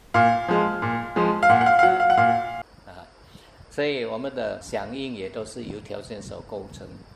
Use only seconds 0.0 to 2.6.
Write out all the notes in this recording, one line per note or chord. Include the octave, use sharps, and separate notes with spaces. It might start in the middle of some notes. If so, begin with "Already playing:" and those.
A#2 F5
F3 G#3
A#2
F3 G#3
F5
A#2 F#5
F#5
F5
F5
F#3 F#5
F5
F#5
A#2 F5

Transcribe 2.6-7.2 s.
啊，所以我们的响应也都是由条件所构成，